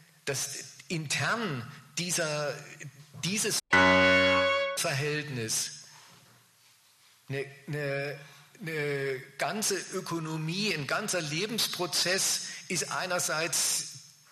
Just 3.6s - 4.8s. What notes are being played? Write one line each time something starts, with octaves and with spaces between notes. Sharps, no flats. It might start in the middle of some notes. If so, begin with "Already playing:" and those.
F#2 C#5 F#6 B6